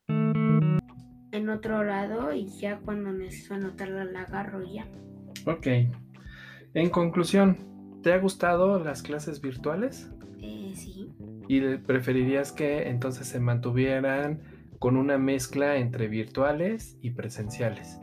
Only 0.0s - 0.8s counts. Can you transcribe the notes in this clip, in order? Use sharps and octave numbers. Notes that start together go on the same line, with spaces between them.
D#3 A3
A3
D#3
F#3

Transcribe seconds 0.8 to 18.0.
en otro lado y ya cuando necesito anotarla la agarro ya. Ok. En conclusión, ¿te ha gustado las clases virtuales? Eh, sí. ¿Y preferirías que entonces se mantuvieran con una mezcla entre virtuales y presenciales?